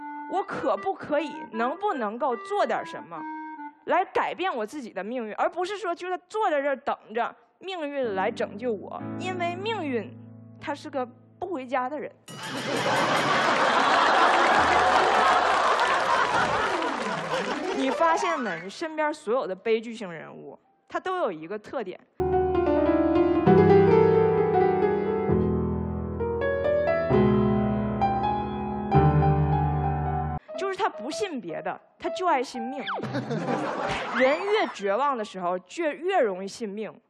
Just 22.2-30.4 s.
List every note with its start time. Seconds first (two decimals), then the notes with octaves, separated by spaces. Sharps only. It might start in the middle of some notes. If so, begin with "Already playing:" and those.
Already playing: D#2 C#3 F#3 F4 F#4
22.33 F#4
22.55 F4
22.66 D4
22.76 D#4
22.86 E4
23.15 F4
23.35 F4
23.46 G2 E3 G3 F#4
23.58 G#4
23.70 G4
23.87 A#4
23.91 A4
24.15 A4
24.38 G#4
24.54 F#4
24.61 G4
24.82 G#4
25.06 A4
25.29 E2 B2 G#3
26.20 A#4
26.41 C#5
26.64 D5
26.87 E5
27.10 C#2 B2 G#3
28.01 G5
28.23 G#5
28.92 D#2 D3 G3 G5
29.22 G5
29.52 G#5
29.84 G5
30.06 F#5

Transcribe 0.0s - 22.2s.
我可不可以，能不能够做点什么？来改变我自己的命运，而不是说就在坐在这儿等着命运来拯救我，因为命运他是个不回家的人。你发现没？你身边所有的悲剧性人物，他都有一个特点，